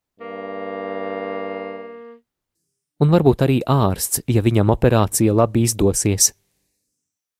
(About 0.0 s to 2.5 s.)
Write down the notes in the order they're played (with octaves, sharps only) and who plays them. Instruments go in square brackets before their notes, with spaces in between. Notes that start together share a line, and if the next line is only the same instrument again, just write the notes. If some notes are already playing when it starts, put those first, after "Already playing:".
[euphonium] G2 [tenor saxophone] A#3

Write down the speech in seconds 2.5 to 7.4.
un varbūt arī ārsts, ja viņam operācija labi izdosies.